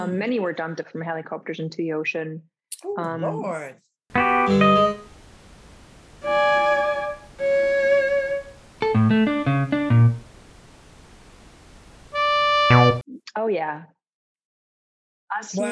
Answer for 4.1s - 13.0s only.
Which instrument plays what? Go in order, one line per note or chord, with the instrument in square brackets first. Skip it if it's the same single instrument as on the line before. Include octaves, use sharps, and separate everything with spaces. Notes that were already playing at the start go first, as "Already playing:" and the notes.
[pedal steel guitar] B3 F#4 G4
[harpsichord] G2 D3
[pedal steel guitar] D#5
[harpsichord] G#3
[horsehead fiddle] D5 G#5
C#5
[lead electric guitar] A4
A2
A3
D4
C#3
D4
A#2
[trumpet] D5
[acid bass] B2